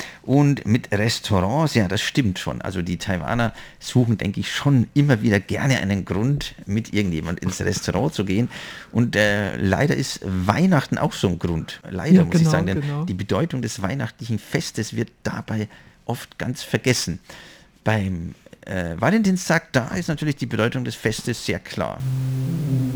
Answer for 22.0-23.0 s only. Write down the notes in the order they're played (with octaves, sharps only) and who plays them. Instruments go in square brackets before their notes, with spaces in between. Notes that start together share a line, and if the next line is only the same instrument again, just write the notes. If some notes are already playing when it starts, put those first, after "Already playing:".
Already playing: [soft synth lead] C3
E3
D3
C3
B2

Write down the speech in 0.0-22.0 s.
Und mit Restaurants, ja, das stimmt schon. Also die Taiwaner suchen, denke ich, schon immer wieder gerne einen Grund, mit irgendjemand ins Restaurant zu gehen. Und äh, leider ist Weihnachten auch so ein Grund. Leider Ja, muss ich genau, sagen, denn genau. die Bedeutung des weihnachtlichen Festes wird dabei oft ganz vergessen. Beim äh, Valentinstag, da ist natürlich die Bedeutung des Festes sehr klar.